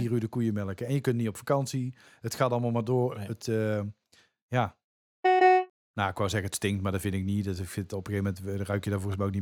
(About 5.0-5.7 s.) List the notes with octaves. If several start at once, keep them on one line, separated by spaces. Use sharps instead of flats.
F#4
F#4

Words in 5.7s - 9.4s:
nou, ik wou zeggen het stinkt, maar dat vind ik niet. Dat, ik vind op een gegeven moment eh, ruik je daar volgens mij ook niet